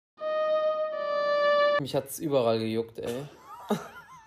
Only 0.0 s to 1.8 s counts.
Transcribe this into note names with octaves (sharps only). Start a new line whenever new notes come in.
D#5
D5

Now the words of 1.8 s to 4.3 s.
mich hat's überall gejuckt, ey.